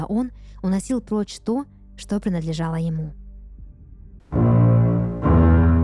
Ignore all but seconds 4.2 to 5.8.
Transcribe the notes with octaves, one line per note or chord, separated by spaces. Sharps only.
A#1
E2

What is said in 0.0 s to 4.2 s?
он уносил прочь то, что принадлежало ему.